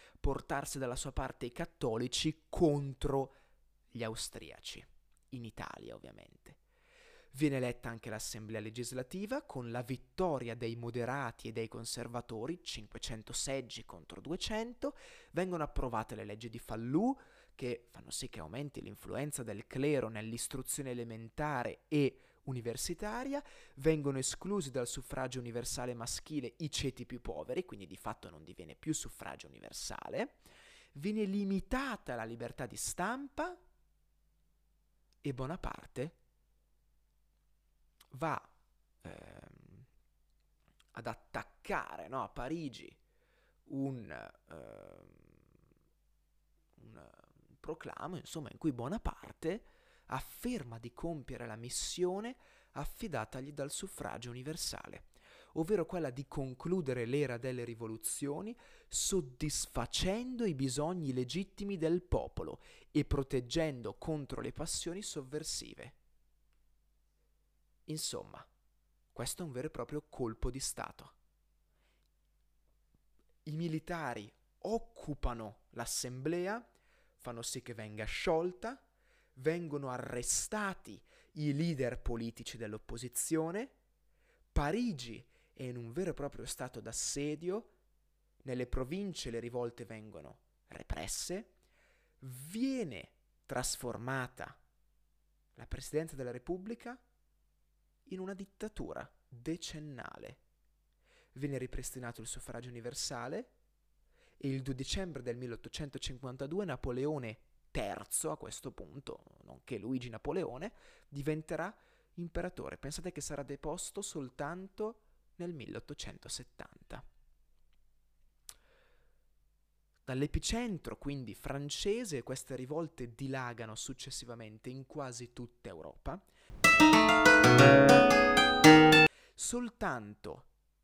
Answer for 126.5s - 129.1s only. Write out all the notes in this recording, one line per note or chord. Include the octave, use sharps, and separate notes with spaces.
E5
D#4
A3
F5
B4
B2
C#3
B3
G#4
G5
D#3
A5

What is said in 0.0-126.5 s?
portarsi dalla sua parte i cattolici contro gli austriaci, in Italia ovviamente. Viene eletta anche l'Assemblea legislativa con la vittoria dei moderati e dei conservatori, 500 seggi contro 200, vengono approvate le leggi di Fallù che fanno sì che aumenti l'influenza del clero nell'istruzione elementare e universitaria, vengono esclusi dal suffragio universale maschile i ceti più poveri, quindi di fatto non diviene più suffragio universale, viene limitata la libertà di stampa e Bonaparte va ehm, ad attaccare no, a Parigi un, ehm, un proclamo insomma, in cui Bonaparte afferma di compiere la missione affidatagli dal suffragio universale, ovvero quella di concludere l'era delle rivoluzioni soddisfacendo i bisogni legittimi del popolo e proteggendo contro le passioni sovversive. Insomma, questo è un vero e proprio colpo di Stato. I militari occupano l'assemblea, fanno sì che venga sciolta, vengono arrestati i leader politici dell'opposizione, Parigi è in un vero e proprio stato d'assedio, nelle province le rivolte vengono represse, viene trasformata la Presidenza della Repubblica in una dittatura decennale. Viene ripristinato il suffragio universale e il 2 dicembre del 1852 Napoleone terzo a questo punto, nonché Luigi Napoleone, diventerà imperatore. Pensate che sarà deposto soltanto nel 1870. Dall'epicentro, quindi francese, queste rivolte dilagano successivamente in quasi tutta Europa.